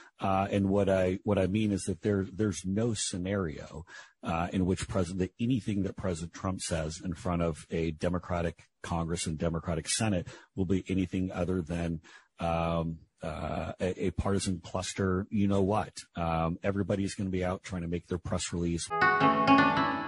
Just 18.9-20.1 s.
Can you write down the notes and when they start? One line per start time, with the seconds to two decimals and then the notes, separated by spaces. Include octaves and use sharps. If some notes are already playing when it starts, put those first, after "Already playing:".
Already playing: E3 G#4
19.01 F#4
19.20 E3 A3 C#4
19.47 C#4
19.58 D4
19.77 E4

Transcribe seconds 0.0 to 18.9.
Uh, and what I, what I mean is that there, there's no scenario, uh, in which president, anything that President Trump says in front of a Democratic Congress and Democratic Senate will be anything other than, um, uh, a, partisan cluster, you know what? Um, everybody's going to be out trying to make their press release.